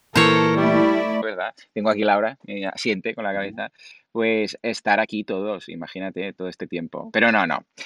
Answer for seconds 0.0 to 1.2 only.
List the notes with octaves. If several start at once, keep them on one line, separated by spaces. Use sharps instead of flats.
A#2 E3 A4 A#4 C5 C#5
G3 A3 E4 D5